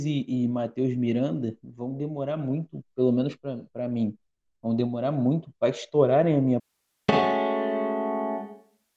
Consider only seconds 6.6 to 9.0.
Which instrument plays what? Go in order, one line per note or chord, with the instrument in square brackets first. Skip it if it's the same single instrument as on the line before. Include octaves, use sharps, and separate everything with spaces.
[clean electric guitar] G#3 A3 C#4 F#4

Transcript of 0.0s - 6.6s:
e, e Matheus Miranda vão demorar muito, pelo menos para mim, vão demorar muito para estourarem a minha